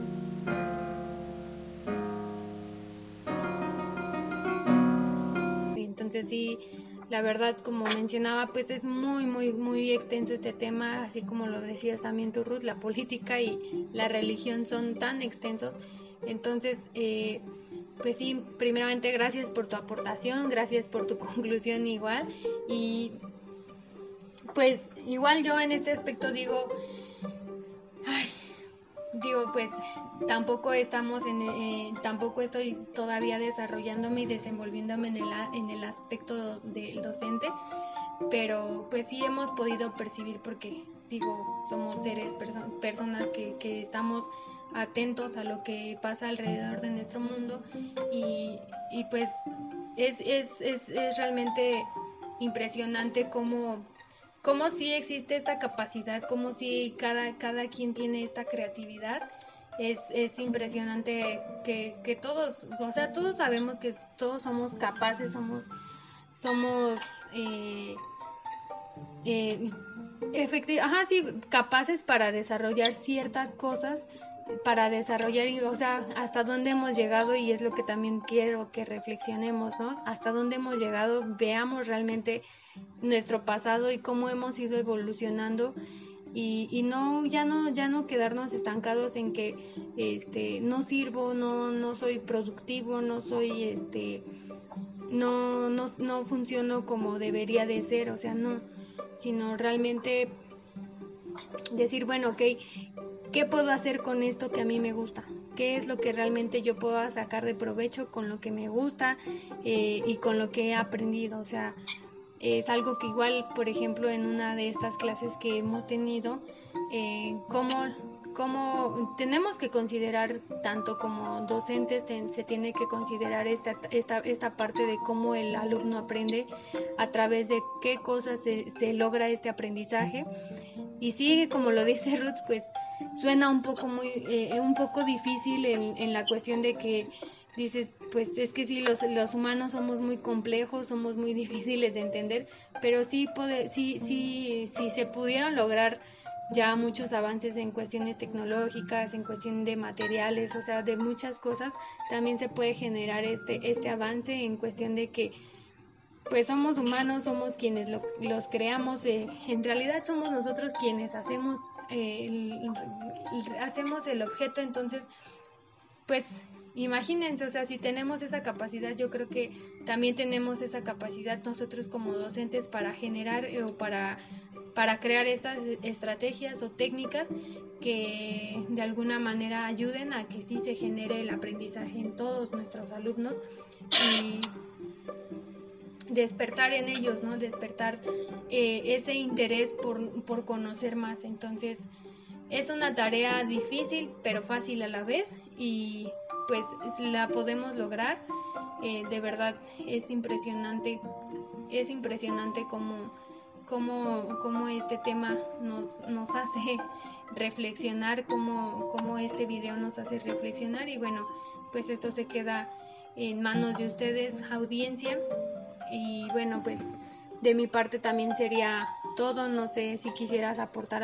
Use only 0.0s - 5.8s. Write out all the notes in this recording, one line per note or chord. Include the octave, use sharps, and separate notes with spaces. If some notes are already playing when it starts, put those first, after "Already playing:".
Already playing: D#3 F#3 A#3 F4
D2 D3 F3 F4
G#2 F3 G#3 D#4
F2 D3 F#3 D#4
D#4 F4
D#4
D#4
F4
D#4
F4
F4 F#4
F2 D3 F#3 B3 D#4
F4